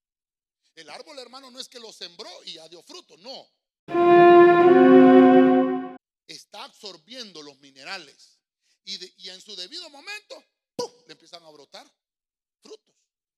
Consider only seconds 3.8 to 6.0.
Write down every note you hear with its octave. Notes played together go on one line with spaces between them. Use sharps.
F4
C4 F#4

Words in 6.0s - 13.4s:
Está absorbiendo los minerales. Y, en su debido momento, le empiezan a brotar frutos.